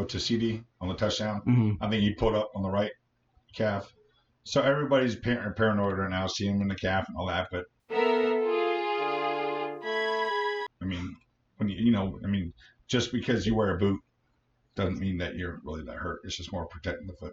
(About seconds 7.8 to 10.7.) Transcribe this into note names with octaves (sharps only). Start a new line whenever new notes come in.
B3 A4 A#4 E5
F4 G#4
D3
A3 B5 G#6
G#4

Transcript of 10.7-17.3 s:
I mean, when you you know, I mean, just because you wear a boot doesn't mean that you're really that hurt. It's just more protecting the foot